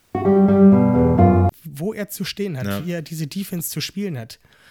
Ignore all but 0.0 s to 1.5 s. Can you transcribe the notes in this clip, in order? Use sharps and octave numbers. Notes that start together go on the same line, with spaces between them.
F#4
G3 G4
G3
B2
E2
F#2 F4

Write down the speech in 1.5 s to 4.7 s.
wo er zu stehen hat, Ja. wie er diese Defense zu spielen hat.